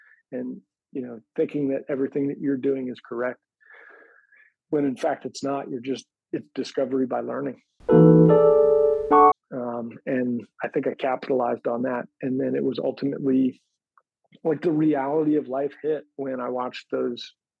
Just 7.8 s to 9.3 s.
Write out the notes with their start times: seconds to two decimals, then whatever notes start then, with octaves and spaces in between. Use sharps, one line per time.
7.89 E3 A#3 D#4 F#4 A4 B4
8.29 G#4 A4 D5
9.11 D4 A4 F#5 A5 C#6 D6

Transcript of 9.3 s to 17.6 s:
um, and I think I capitalized on that. And then it was ultimately like the reality of life hit when I watched those